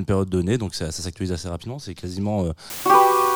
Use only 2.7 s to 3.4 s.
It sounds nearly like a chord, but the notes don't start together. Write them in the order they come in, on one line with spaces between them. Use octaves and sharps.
F#4 G4 B4